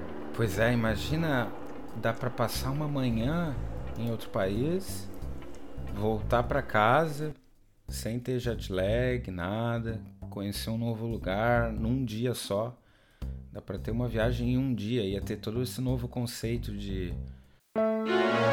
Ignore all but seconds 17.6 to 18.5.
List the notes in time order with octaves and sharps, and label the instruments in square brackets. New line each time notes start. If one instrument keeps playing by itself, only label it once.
[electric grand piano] A3 E5
[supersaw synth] A#2 C#4 [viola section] F4 F#4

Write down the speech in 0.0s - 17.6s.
Pois é, imagina, dá para passar uma manhã em outro país, voltar para casa sem ter jet lag, nada, conhecer um novo lugar num dia só. Dá para ter uma viagem em um dia, ia ter todo esse novo conceito de,